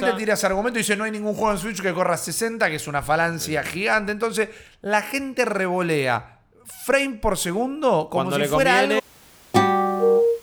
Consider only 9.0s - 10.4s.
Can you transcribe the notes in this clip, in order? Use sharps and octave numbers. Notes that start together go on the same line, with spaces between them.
G3 F#4 G4
A#4